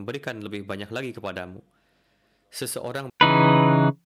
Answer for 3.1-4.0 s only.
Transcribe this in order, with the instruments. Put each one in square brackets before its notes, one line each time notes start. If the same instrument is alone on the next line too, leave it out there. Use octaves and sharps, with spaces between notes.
[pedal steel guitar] C#3 E3 D#4 B4